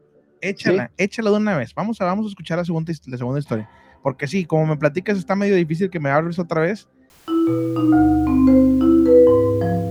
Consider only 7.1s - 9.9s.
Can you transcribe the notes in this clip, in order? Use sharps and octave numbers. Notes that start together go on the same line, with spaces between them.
E4
B2
D#4
D2
C4
C5
E4
B4
G#2
F3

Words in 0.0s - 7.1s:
Échala, échala de una vez. Vamos a, vamos a escuchar la segunda, la segunda historia. Porque sí, como me platicas, está medio difícil que me hables otra vez.